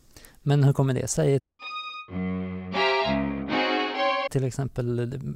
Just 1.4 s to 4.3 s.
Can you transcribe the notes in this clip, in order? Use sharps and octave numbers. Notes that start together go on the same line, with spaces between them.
D#6
F#2
G4 C5 E5 F5 G#5 A#5
C#2
C4 C#4 D#4 F#4 G#4
C#5 G5 C6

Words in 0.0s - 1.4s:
Men hur kommer det sig?